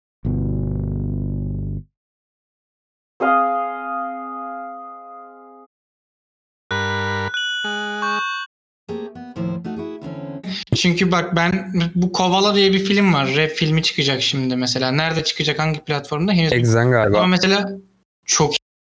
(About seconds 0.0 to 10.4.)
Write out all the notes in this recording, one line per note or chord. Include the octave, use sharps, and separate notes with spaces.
G1 B2
C4 G#4 D#5 F5
G2 A#4 B5 F#6
F#6 F#7
G#3
C#6 G6
A3 A#3 C4 G4 G#4
B3
D#2 A2 F3 E4 C5
A3 D#4 F#4
E4 F#4 G#4
E2 D3 C4 C#4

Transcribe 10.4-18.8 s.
Çünkü bak ben bu Kovala diye bir film var. Rap filmi çıkacak şimdi mesela. Nerede çıkacak hangi platformda henüz Exen galiba. Ama mesela çok